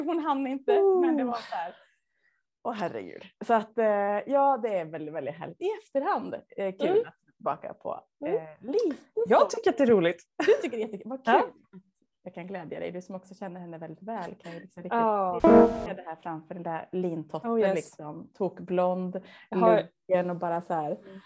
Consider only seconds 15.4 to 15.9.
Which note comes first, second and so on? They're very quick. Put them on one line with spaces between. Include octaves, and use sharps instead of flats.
E4 G#3 A#3